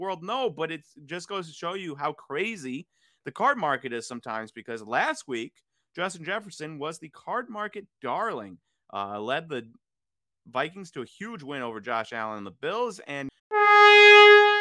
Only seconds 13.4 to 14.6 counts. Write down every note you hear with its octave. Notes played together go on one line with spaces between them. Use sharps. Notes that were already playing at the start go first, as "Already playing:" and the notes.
G#4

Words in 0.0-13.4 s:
world? No, but it just goes to show you how crazy the card market is sometimes because last week, Justin Jefferson was the card market darling, uh, led the Vikings to a huge win over Josh Allen and the Bills. And